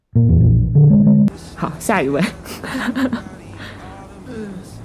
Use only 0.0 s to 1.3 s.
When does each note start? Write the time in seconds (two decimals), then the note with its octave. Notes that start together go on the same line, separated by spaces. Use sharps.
0.15 A#2
0.29 E2
0.41 A#1
0.75 D3
0.90 G#3
1.06 G#3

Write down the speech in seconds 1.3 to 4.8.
好，下一位。嗯，